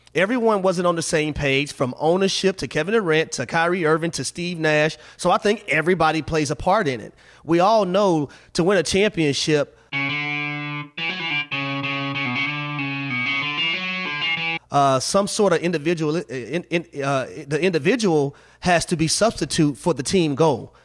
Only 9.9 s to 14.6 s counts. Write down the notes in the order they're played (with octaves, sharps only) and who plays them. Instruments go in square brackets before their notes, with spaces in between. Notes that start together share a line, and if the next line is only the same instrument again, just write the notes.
[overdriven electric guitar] C#3
D3
E3
F#3
E3
D3
C#3
C#3
C#3
B2
C#3
D3
C#3
B2
C#3
D3
E3
F#3
D3
E3
E3